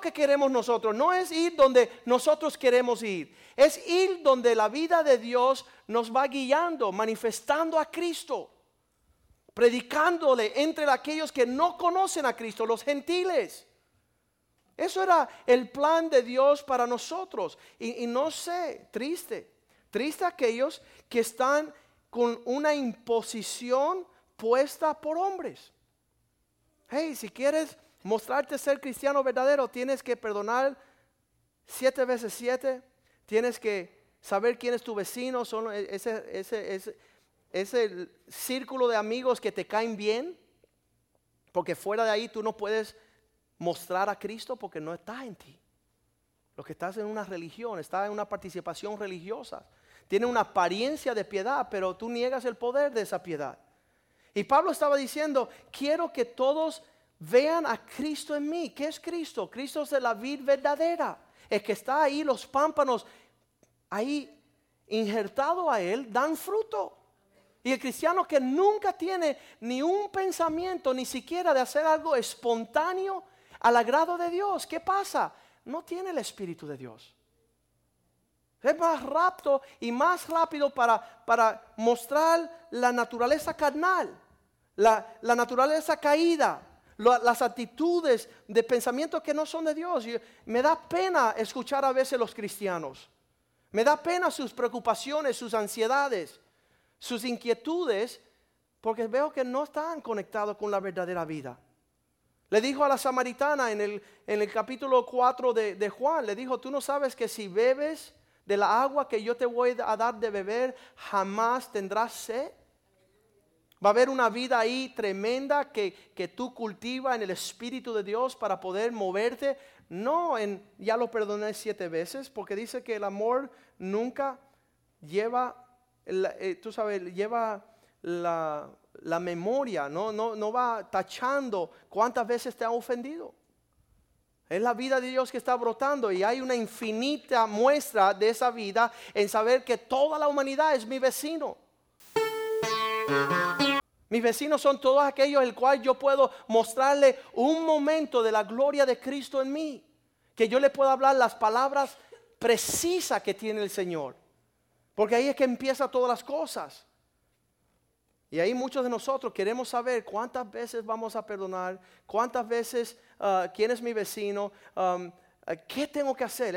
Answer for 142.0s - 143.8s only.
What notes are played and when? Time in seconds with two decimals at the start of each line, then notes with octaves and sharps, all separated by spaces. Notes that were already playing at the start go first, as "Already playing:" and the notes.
142.16 A4
142.63 A3
143.08 C#3
143.30 F3
143.59 C#4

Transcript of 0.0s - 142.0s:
que queremos nosotros, no es ir donde nosotros queremos ir, es ir donde la vida de Dios nos va guiando, manifestando a Cristo, predicándole entre aquellos que no conocen a Cristo, los gentiles. Eso era el plan de Dios para nosotros. Y, no sé, triste, triste aquellos que están con una imposición puesta por hombres. Hey, si quieres mostrarte ser cristiano verdadero, tienes que perdonar siete veces siete, tienes que saber quién es tu vecino, son ese, ese, círculo de amigos que te caen bien, porque fuera de ahí tú no puedes mostrar a Cristo porque no está en ti. Lo que estás en una religión, estás en una participación religiosa. Tiene una apariencia de piedad, pero tú niegas el poder de esa piedad. Y Pablo estaba diciendo, quiero que todos vean a Cristo en mí. ¿Qué es Cristo? Cristo es la vid verdadera. El que está ahí, los pámpanos, ahí injertado a Él, dan fruto. Y el cristiano que nunca tiene ni un pensamiento, ni siquiera de hacer algo espontáneo al agrado de Dios, ¿qué pasa? No tiene el Espíritu de Dios. Es más rápido y más rápido para, para mostrar la naturaleza carnal, la, la naturaleza caída, las actitudes de pensamiento que no son de Dios. me da pena escuchar a veces los cristianos. Me da pena sus preocupaciones, sus ansiedades, sus inquietudes, porque veo que no están conectados con la verdadera vida. Le dijo a la samaritana en el, en el capítulo 4 de, de Juan, le dijo, tú no sabes que si bebes de la agua que yo te voy a dar de beber, jamás tendrás sed. Va a haber una vida ahí tremenda que, tú cultivas en el Espíritu de Dios para poder moverte. No en ya lo perdoné siete veces, porque dice que el amor nunca lleva, eh, tú sabes, lleva la, memoria, no, no, no va tachando cuántas veces te ha ofendido. Es la vida de Dios que está brotando y hay una infinita muestra de esa vida en saber que toda la humanidad es mi vecino.